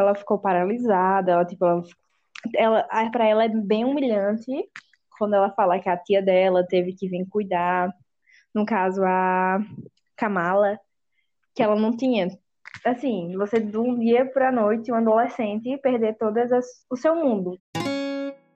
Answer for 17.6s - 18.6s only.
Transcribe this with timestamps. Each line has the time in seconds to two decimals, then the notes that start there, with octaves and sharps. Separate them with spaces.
17.75 E3
17.80 F4
17.85 C#4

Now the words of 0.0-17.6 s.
ela ficou paralisada, ela, tipo, ela, ela, pra ela é bem humilhante quando ela fala que a tia dela teve que vir cuidar, no caso a Kamala, que ela não tinha. Assim, você de um dia pra noite, um adolescente, perder todas as, o seu mundo,